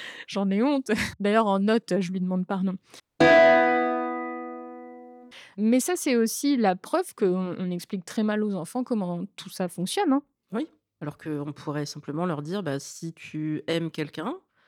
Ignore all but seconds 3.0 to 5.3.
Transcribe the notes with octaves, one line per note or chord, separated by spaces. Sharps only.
B3 E4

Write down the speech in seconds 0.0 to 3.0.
J'en ai honte. D'ailleurs, en note, je lui demande pardon.